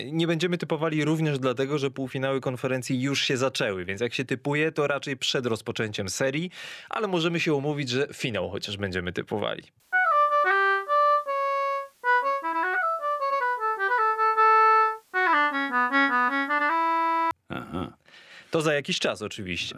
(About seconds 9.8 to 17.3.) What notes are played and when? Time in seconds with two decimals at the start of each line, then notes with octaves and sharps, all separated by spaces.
9.93 F#5
10.05 E5
10.12 D5
10.31 D5
10.45 F#4
10.51 G4
10.89 D5
11.27 C#5
12.05 B4
12.24 C#5
12.43 E4
12.54 E4
12.63 F#4
12.75 F#5
12.82 E5
13.01 D5
13.21 C#5
13.31 C#5
13.41 B4
13.59 A4
13.79 G4
13.89 B4
13.98 A4
14.18 A4
14.37 A4
15.15 F#4
15.27 E4
15.33 D4
15.52 C#4
15.72 B3
15.92 C#4
16.11 B3
16.30 C#4
16.49 D4
16.60 D4
16.69 E4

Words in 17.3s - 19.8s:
Aha. To za jakiś czas oczywiście.